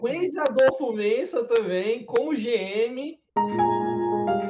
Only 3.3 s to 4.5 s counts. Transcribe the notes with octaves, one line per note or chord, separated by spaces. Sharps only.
G#3 A#5
A#2
G#5
G#3
A#2
A#2
G#3
G3 F5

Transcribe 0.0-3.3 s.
Quenze Adolfo Mensa também, como GM,